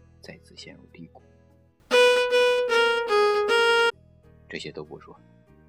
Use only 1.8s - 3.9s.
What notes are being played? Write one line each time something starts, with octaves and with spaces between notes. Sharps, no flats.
B4
B4
A#4
G#4
A#4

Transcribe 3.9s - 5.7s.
这些都不说，